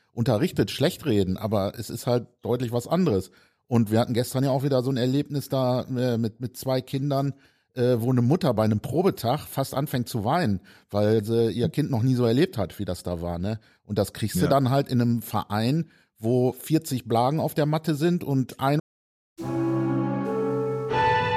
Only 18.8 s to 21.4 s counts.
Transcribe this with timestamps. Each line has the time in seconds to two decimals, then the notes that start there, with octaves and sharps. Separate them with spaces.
19.38 C3 G3 C#4 E4
20.25 A4
20.89 G#1 E2 B2 B4 A5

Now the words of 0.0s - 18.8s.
unterrichtet, schlecht reden, aber es ist halt deutlich was anderes. Und wir hatten gestern ja auch wieder so ein Erlebnis da äh, mit, mit zwei Kindern, äh, wo eine Mutter bei einem Probetag fast anfängt zu weinen, weil sie ihr Kind noch nie so erlebt hat, wie das da war. Ne? Und das kriegst ja. du dann halt in einem Verein, wo 40 Blagen auf der Matte sind und ein